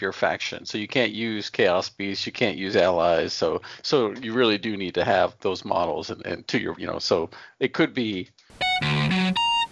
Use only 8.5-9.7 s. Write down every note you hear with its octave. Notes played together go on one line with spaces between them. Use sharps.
F#5
D2
F#3
A#5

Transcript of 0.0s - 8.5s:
your faction. So you can't use Chaos Beasts, you can't use allies. So so you really do need to have those models, and, and to your you know, so it could be